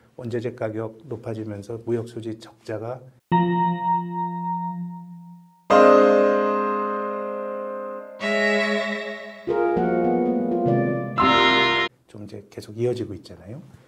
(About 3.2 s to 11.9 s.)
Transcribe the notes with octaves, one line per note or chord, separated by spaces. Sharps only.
F3 A#5
G#3 C4 D4 C5 D#5 F5
G#3 C#5 E5 A#6
F4 G#4 A#4
F3 G3 A#3 F#4 F#5
F#3 B3
A3 A#3
F4
C3 D#3 G#3 D5
C2 F4 A#4 C6 E6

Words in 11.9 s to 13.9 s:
좀 이제 계속 이어지고 있잖아요.